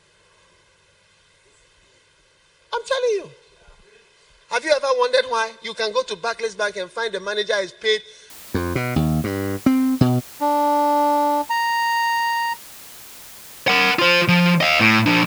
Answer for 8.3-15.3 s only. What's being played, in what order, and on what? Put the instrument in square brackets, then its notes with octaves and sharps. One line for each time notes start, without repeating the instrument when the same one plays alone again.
[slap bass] F2
B2
D#2
G2
C4
B2
[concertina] D4
A#5
[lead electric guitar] A#4 F#5
F4 C5
F3
D#5 F5
A2
F3 D4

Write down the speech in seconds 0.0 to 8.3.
I'm telling you have you ever wondered why you can go to Barclays Bank and find the manager is paid